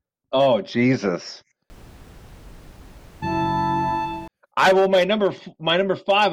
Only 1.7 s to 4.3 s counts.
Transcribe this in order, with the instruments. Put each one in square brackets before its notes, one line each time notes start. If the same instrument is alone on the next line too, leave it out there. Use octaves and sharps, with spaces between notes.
[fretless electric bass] F#1 F#3 [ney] E4 [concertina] A5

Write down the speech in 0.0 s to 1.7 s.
Oh Jesus!